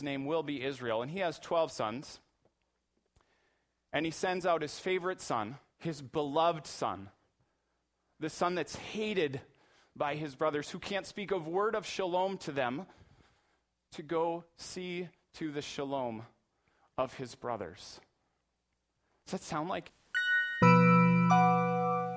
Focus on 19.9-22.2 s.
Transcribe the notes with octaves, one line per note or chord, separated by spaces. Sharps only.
F#6 A#6
B2 F3 B4 B5 E6 D7
B4 F#5 D6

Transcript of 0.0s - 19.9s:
name will be Israel. And he has 12 sons. And he sends out his favorite son, his beloved son, the son that's hated by his brothers, who can't speak a word of shalom to them, to go see to the shalom of his brothers. Does that sound like